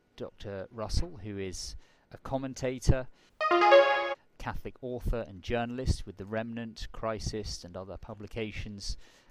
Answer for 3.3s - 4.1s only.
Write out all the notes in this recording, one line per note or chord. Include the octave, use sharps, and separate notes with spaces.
D#5
F4
G#4
C#5